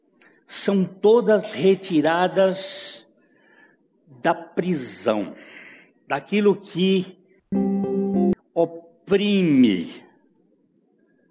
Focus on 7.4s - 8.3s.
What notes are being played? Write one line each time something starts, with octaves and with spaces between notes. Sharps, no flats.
G3 C4 G4
G3 C4 G4
G3 C4 F4